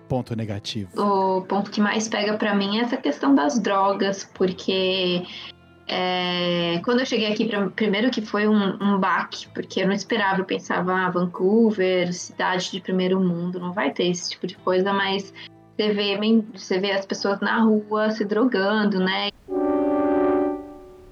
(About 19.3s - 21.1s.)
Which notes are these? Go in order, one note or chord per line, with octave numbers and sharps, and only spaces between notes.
C#4 D4 F#4 G4